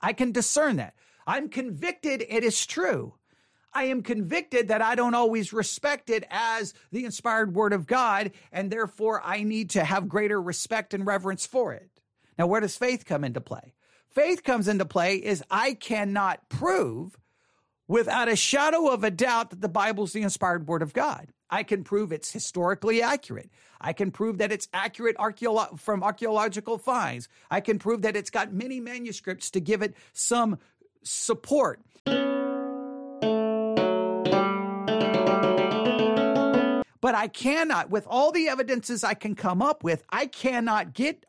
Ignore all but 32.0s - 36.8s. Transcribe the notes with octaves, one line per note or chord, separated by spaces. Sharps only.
B3 C#4
A3
F#3
F#3
G3
A3
G3
F#3
G3
F#3
G3
A3
B3
A3
C#4
C#4
B3